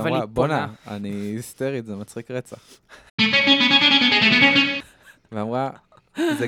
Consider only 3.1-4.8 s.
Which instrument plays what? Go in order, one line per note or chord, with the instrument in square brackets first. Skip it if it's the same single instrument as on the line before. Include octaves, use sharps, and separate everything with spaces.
[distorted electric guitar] A3
C#4
C#4
B3
C#4
D4
C#4
B3
G#3
A3
B3
C#4
C#4